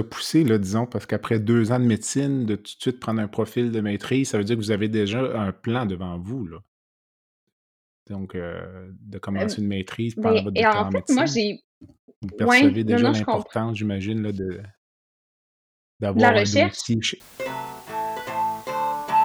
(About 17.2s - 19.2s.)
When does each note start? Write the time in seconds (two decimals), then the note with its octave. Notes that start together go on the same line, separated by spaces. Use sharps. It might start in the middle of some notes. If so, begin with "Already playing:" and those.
17.40 C5
17.45 C3 F#3 A3 B4
17.86 A2 E3 A3
18.16 B4
18.27 A2 E3 A3 C5
18.67 D3 F#3 A3 C5
19.08 D3 F#3 A3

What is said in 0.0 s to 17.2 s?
a poussé, là, disons, parce qu'après deux ans de médecine, de tout de suite prendre un profil de maîtrise, ça veut dire que vous avez déjà un plan devant vous, là. Donc, de commencer une maîtrise pendant votre doctorat en, fait, moi, j'ai vous percevez déjà l'importance, j'imagine, de d'avoir la recherche.